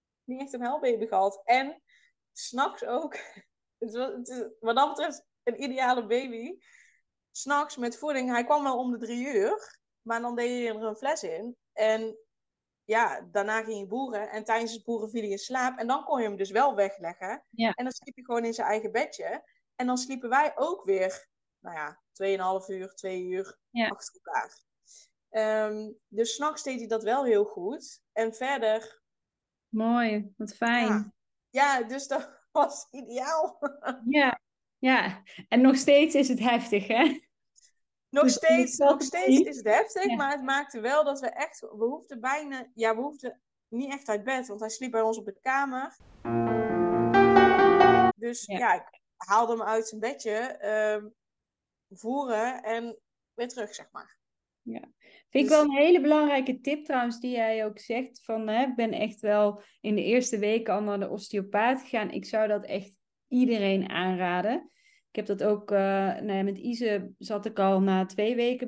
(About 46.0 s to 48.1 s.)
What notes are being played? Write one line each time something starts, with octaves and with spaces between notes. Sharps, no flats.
A#2
A3
F3
A#2
A#2 G4 G5
A3 F#4 F#5
F3 G4 G5
A#2 F#4 F#5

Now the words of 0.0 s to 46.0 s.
niet echt een helbaby gehad. En s'nachts ook. Het, was, het is, wat dat betreft een ideale baby. S'nachts met voeding. Hij kwam wel om de drie uur. Maar dan deed je er een fles in. En ja, daarna ging je boeren. En tijdens het boeren viel hij in slaap. En dan kon je hem dus wel wegleggen. Ja. En dan sliep hij gewoon in zijn eigen bedje. En dan sliepen wij ook weer, nou ja, 2,5 uur, 2 uur ja. achter elkaar. Um, dus s'nachts deed hij dat wel heel goed. En verder. Mooi, wat fijn. Ja, ja dus dat was ideaal. Ja, ja. En nog steeds is het heftig, hè? Nog dus steeds, nog steeds is het heftig, ja. maar het maakte wel dat we echt, we hoefden bijna, ja, we hoefden niet echt uit bed, want hij sliep bij ons op de kamer.